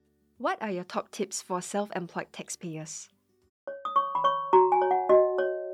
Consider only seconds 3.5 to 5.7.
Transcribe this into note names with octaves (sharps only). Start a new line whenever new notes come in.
C#5
D#6
C#5 C#6
B5
C#5 C#6
F#4 A#5
G#5
C#5
F#5
F#4 D#5
C#5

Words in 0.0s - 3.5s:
What are your top tips for self employed taxpayers?